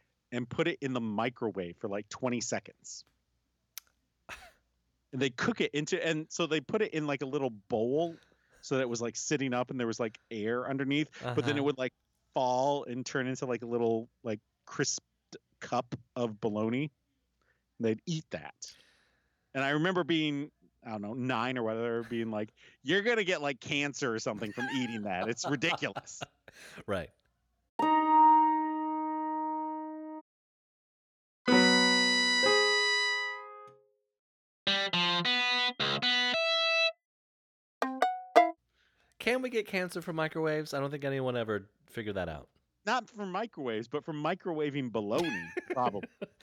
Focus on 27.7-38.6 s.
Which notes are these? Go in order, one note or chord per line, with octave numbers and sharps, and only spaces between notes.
D#4 A#5
F#3 B3 B5
G#4 C5
G3
F3
B3
C#2
B3
E5
C4
F#5
E4 E5 F5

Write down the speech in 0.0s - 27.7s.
and put it in the microwave for like 20 seconds. and they cook it into and so they put it in like a little bowl so that it was like sitting up and there was like air underneath but then Uh-huh. it would like fall and turn into like a little like crisped cup of bologna And they'd eat that and i remember being i don't know nine or whatever being like you're gonna get like cancer or something from eating that it's ridiculous Right.